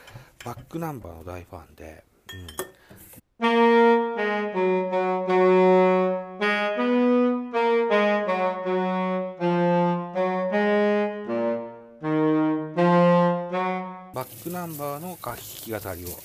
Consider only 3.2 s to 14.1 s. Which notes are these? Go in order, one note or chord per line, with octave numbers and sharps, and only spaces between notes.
A#3
G#3
F#3
F#3
F#3
G#3
B3
A#3
G#3
F#3
F#3
F3
F#3
G#3
A#2
D#3
F3
F#3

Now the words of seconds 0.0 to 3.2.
バックナンバーの大ファンで、うん。